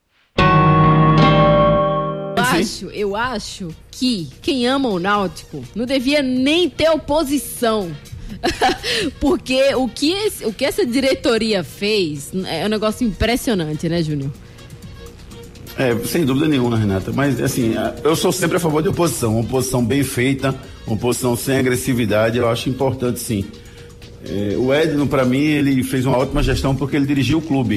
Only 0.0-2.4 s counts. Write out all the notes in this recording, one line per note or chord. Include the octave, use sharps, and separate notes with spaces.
G1 D#3 E3 F#3 A5 C#6
A1
G3 C4